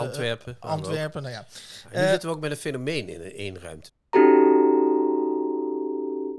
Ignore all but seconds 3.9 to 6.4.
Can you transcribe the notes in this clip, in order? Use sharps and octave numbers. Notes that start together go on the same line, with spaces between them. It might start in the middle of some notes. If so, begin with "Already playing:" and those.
C#4 D#4 F#4 G4 A4 A#5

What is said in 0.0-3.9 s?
Antwerpen. Antwerpen, nou ja. En nu zitten we ook met een fenomeen in één ruimte.